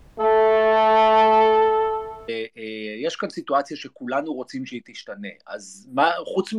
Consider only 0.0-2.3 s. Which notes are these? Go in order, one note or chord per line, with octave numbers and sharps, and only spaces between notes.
A3 A4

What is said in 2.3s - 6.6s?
אה, יש כאן סיטואציה שכולנו רוצים שהיא תשתנה, אז מה, חוץ